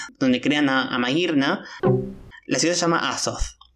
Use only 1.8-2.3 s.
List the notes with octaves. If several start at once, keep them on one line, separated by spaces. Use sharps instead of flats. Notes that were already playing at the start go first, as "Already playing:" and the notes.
C3 G3 C4 F#4